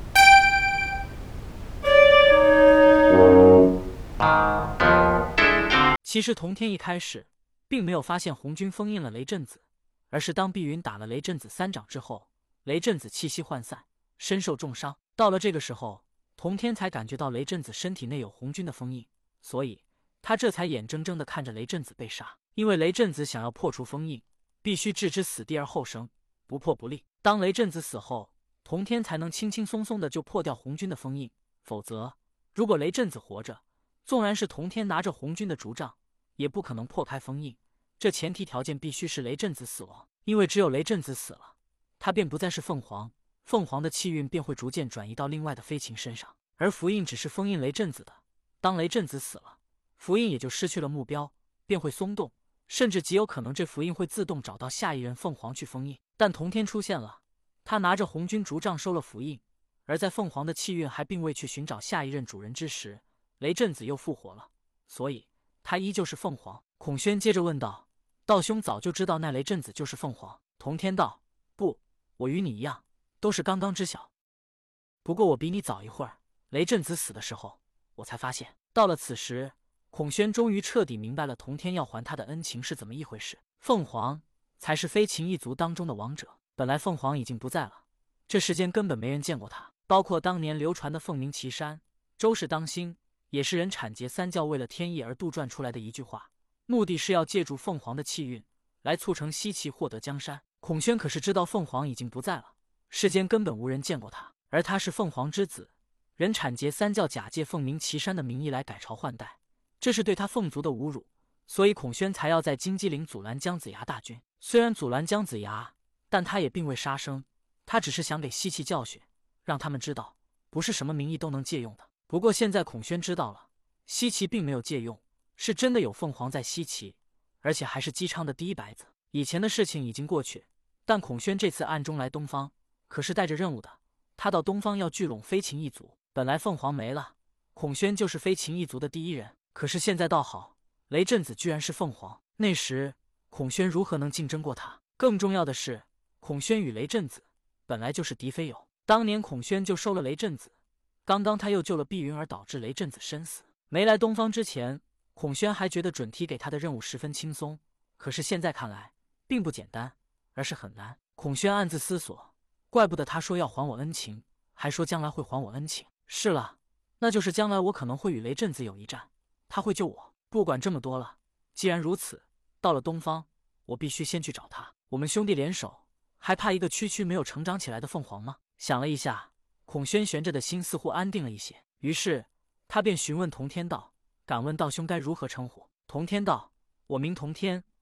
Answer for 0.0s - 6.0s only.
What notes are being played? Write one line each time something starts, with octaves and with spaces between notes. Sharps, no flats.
G5 D7
C#5 D5
D#4
F#2
G#2 D#3
D#2 F3 B3
G#3 D4 E4 A4 E5
D3 C4 F#4 F5 G5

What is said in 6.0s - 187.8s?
其实童天一开始。并没有发现红军封印了雷震子，而是当碧云打了雷震子三掌之后，雷震子气息涣散，身受重伤。到了这个时候，童天才感觉到雷震子身体内有红军的封印，所以他这才眼睁睁的看着雷震子被杀。因为雷震子想要破除封印，必须置之死地而后生，不破不立。当雷震子死后，童天才能轻轻松松的就破掉红军的封印。否则，如果雷震子活着，纵然是童天拿着红军的竹杖，也不可能破开封印。这前提条件必须是雷震子死亡，因为只有雷震子死了，他便不再是凤凰，凤凰的气运便会逐渐转移到另外的飞禽身上。而符印只是封印雷震子的。当雷震子死了，符印也就失去了目标，便会松动，甚至极有可能这符印会自动找到下一任凤凰去封印。但童天出现了，他拿着红军竹杖收了符印，而在凤凰的气运还并未去寻找下一任主人之时，雷震子又复活了，所以他依旧是凤凰。孔宣接着问道：“道兄早就知道那雷震子就是凤凰？”童天道：“不，我与你一样，都是刚刚知晓。不过我比你早一会儿，雷震子死的时候。”我才发现，到了此时，孔宣终于彻底明白了童天要还他的恩情是怎么一回事。凤凰才是飞禽一族当中的王者。本来凤凰已经不在了，这世间根本没人见过他，包括当年流传的凤鸣岐山，周氏当心，也是人产劫三教为了天意而杜撰出来的一句话，目的是要借助凤凰的气运来促成西岐获得江山。孔宣可是知道凤凰已经不在了，世间根本无人见过他，而他是凤凰之子。人产劫三教假借凤鸣岐山的名义来改朝换代，这是对他凤族的侮辱，所以孔宣才要在金鸡岭阻拦姜子牙大军。虽然阻拦姜子牙，但他也并未杀生，他只是想给西岐教训，让他们知道不是什么名义都能借用的。不过现在孔宣知道了，西岐并没有借用，是真的有凤凰在西岐，而且还是姬昌的第一白子。以前的事情已经过去，但孔宣这次暗中来东方，可是带着任务的。他到东方要聚拢飞禽一族。本来凤凰没了，孔宣就是飞禽一族的第一人。可是现在倒好，雷震子居然是凤凰。那时孔宣如何能竞争过他？更重要的是，孔宣与雷震子本来就是敌非友。当年孔宣就收了雷震子，刚刚他又救了碧云，而导致雷震子身死。没来东方之前，孔宣还觉得准提给他的任务十分轻松。可是现在看来，并不简单，而是很难。孔宣暗自思索：怪不得他说要还我恩情，还说将来会还我恩情。是了，那就是将来我可能会与雷震子有一战，他会救我。不管这么多了，既然如此，到了东方，我必须先去找他。我们兄弟联手，还怕一个区区没有成长起来的凤凰吗？想了一下，孔宣悬着的心似乎安定了一些，于是他便询问童天道：“敢问道兄该如何称呼？”童天道：“我名童天，